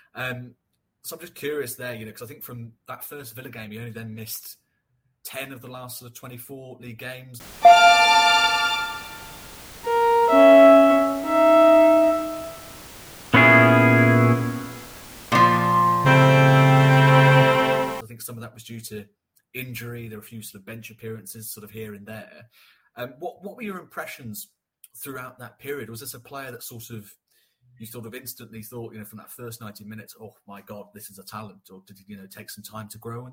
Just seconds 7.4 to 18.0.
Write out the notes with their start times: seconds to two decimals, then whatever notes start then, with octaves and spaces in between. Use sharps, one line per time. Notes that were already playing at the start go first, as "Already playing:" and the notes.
7.65 F5 A5 D6 F6
9.85 A#4
10.30 C#4 E5
11.24 D#4 E5
13.34 A#2 B3 C#4 E4 G#4
15.32 A#2 F3
16.05 C#3 G3 A3 C4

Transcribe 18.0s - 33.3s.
I think some of that was due to injury. There were a few sort of bench appearances sort of here and there. Um, what what were your impressions throughout that period? Was this a player that sort of you sort of instantly thought, you know, from that first ninety minutes, oh my god, this is a talent, or did it, you know take some time to grow on